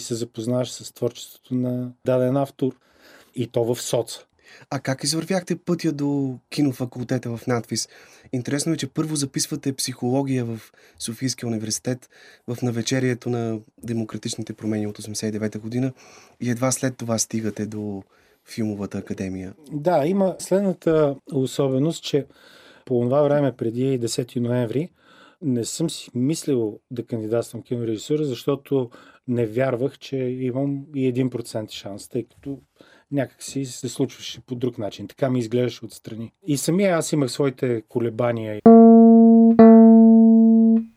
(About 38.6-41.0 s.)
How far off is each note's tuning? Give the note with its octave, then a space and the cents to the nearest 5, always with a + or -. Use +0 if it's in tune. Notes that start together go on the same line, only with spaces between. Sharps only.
A#3 -40
A3 +40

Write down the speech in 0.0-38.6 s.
се запознаваш с творчеството на даден автор. И то в соца. А как извървяхте пътя до кинофакултета в надвис? Интересно е, че първо записвате психология в Софийския университет в навечерието на демократичните промени от 89-та година и едва след това стигате до филмовата академия. Да, има следната особеност, че по това време, преди 10 ноември, не съм си мислил да кандидатствам кинорежисура, защото не вярвах, че имам и 1% шанс, тъй като някак си се случваше по друг начин. Така ми изглеждаше отстрани. И самия аз имах своите колебания